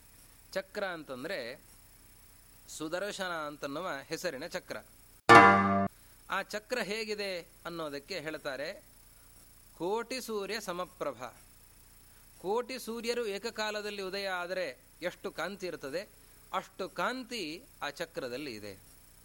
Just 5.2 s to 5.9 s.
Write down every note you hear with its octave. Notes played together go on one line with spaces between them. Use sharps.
A#2
G2